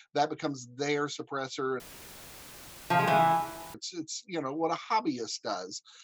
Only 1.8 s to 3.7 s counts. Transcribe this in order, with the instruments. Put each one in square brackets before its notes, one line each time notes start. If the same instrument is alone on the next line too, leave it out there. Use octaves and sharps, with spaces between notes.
[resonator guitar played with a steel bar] F3
G#3
E3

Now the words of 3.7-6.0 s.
It's, it's you know, what a hobbyist does.